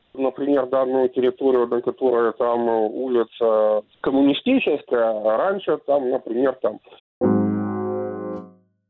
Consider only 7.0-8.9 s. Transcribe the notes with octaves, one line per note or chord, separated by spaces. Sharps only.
G#2 F#3 C4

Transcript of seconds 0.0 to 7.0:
Например, данную территорию, на которой там улица коммунистическая, а раньше там, например, там